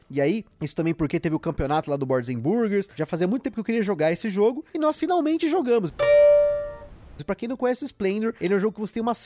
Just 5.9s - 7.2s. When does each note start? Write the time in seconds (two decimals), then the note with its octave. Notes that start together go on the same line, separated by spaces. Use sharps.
5.99 A#4 D5